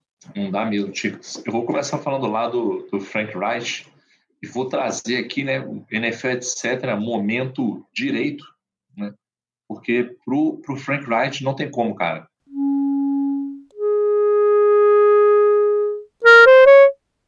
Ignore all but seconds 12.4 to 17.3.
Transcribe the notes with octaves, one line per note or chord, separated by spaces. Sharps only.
C#4
G#4
A#4
C5
C#5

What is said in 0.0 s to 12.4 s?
Não dá mesmo, Ticos. Eu vou começar falando lá do, do Frank Reich e vou trazer aqui, né, o NFL, etc., momento direito, né? Porque pro, pro Frank Reich não tem como, cara.